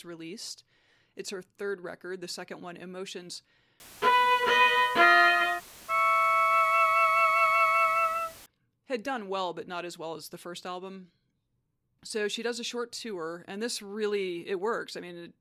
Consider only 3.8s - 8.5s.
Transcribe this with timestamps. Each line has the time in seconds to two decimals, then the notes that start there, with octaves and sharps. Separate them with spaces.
4.02 B4
4.45 B4 D#5
4.95 F4 D#5
5.90 E5 C#6